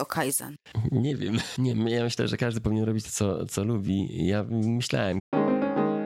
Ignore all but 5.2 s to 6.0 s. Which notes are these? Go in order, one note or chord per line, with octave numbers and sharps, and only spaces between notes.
D#3 G#3 C#4
C4
C#4
D#3 G#3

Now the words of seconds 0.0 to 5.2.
Kaizen? Nie wiem. Nie, ja myślę, że każdy powinien robić to, co, co lubi. Ja myślałem